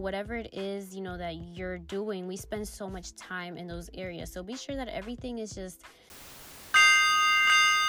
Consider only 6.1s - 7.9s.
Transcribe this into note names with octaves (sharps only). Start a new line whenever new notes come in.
D#6 G6 C7 F7
D#6 G6 C7 F7